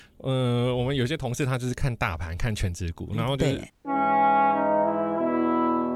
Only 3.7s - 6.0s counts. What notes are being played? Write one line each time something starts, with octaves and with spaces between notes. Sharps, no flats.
G#2 E3 C#4
D#4
E4
E2 B2 E4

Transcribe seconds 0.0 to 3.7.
呃，我们有些同事他就是看大盘，看权值股，然后就